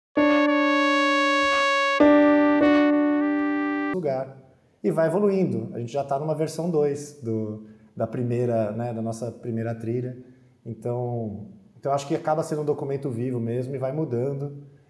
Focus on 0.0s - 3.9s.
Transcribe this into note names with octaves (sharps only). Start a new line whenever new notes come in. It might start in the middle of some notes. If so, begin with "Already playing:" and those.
D4 C#5
C#5
D4 G4
D4 F#4
F#4
G4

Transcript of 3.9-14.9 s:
lugar. E vai evoluindo. A gente já está numa versão 2 da primeira, né, da nossa primeira trilha. Então, então acho que acaba sendo um documento vivo mesmo e vai mudando,